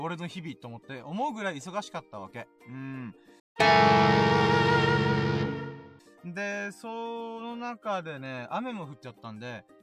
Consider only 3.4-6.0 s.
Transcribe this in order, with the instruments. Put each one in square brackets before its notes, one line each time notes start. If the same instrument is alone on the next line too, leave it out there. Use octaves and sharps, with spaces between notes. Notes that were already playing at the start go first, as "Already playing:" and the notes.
[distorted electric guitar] C#2 G#5 [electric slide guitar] F#2 A2 E3 [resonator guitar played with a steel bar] A3 [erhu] A#4